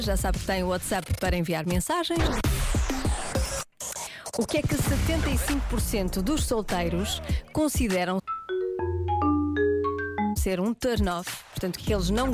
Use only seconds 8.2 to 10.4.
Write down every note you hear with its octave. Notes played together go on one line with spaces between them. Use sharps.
E6
F#4
A#4
F2
G#5
D4
G#4
C#6
G6
G#3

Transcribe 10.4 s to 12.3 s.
ser um turn-off, portanto, que eles não